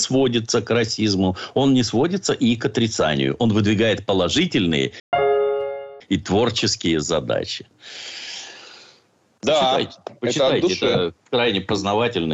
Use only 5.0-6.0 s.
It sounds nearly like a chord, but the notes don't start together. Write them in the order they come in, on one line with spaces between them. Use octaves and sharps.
F5 C#5 G#4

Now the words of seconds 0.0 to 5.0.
сводится к расизму, он не сводится и к отрицанию. Он выдвигает положительные